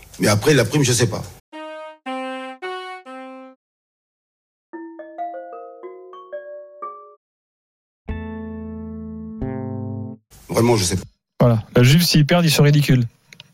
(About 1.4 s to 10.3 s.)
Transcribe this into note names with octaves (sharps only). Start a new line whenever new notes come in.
D#4
C4
F#4
C4
E4
D#5
F5
C5
A#4
F#4
C#6
D5
G#4
E2 A3 A5
G#2 C3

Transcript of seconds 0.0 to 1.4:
Mais après, la prime, je sais pas.